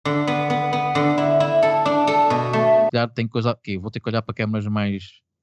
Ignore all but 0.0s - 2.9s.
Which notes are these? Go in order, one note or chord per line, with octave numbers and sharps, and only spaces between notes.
D3
B3
B3
B3
D3
E4
E4
A4
D4
A4
B2
A3